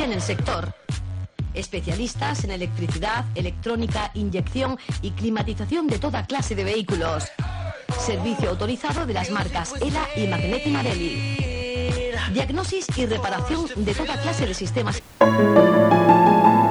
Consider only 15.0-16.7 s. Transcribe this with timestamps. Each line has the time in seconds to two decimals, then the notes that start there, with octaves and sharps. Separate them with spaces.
15.21 A2 C#5
15.38 G#3
15.56 F3 D5
15.73 A2
15.91 F3 G#5
16.09 F3 A5
16.26 G#3 G#5
16.44 A2 A5